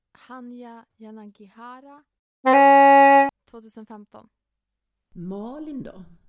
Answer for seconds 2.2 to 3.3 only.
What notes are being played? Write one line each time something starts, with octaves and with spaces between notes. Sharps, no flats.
C4
C#4